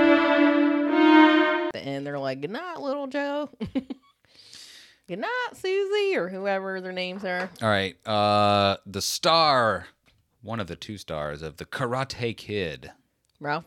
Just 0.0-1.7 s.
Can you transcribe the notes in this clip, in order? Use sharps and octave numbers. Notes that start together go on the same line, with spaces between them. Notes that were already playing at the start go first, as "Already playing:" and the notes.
Already playing: D4 E4
D#4 F4